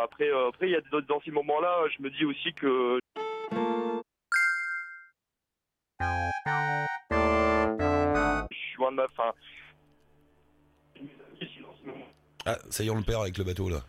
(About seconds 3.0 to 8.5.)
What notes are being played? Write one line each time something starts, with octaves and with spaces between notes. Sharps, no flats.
A4
A3 A#3 F4 A5
F6 G6 C7
F2 G5 G#5
D3 F#5 G5 A#5
D#2 A2 D5 A5 C6
F2 D3 E5
G#1 A3 F#5 D#6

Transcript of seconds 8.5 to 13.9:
je suis loin de ma fin. Ah, ça y est, on le perd avec le bateau là.